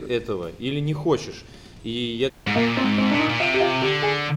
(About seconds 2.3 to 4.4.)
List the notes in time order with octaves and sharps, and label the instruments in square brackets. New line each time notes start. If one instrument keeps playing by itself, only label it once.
[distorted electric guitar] G#2
[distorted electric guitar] A#2 [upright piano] A#3
[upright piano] C4
[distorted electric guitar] G#2
[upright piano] C4
[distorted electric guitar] A#2 [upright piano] D4
[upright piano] D#4
[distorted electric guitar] A#2
[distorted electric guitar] C3 [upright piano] F4
[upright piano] G4
F4
[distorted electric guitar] D3 [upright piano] G4
[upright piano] G#4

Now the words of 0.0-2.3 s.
это? этого или не хочешь. И я